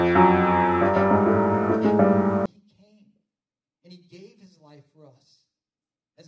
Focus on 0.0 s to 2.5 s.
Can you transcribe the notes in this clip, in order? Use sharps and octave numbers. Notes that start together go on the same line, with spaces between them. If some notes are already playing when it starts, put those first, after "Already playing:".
Already playing: F2 F3
F#2 F#3
G2 G3
G2 G3
G#2 G#3
A2 A3
A2 A3
G#2 G#3
G2 G3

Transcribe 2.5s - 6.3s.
he came. And he gave his life for us as